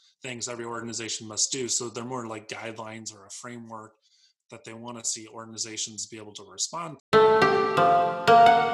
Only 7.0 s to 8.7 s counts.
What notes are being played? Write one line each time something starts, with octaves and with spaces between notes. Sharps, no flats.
A3
G4
F3
A#3
F#5